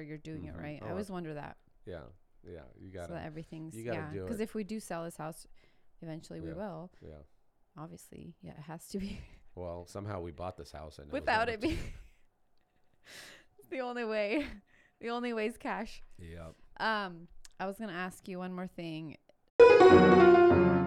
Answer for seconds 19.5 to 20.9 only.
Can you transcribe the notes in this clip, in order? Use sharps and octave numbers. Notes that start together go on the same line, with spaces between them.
B4
G#4
F#4
F2 D#3 F#3 B3
F#4
F4
F4
F2 C#3 F#3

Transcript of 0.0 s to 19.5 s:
you're doing it right. I Oh, always wonder that, yeah, yeah. You got to. so that everything's you gotta yeah. do Because if we do sell this house, eventually we Yeah. will. yeah. Obviously, yeah, it has to be Well, somehow we bought this house and without it being. it's the only way. The only way is cash. to- Yep. Um, I was gonna ask you one more thing,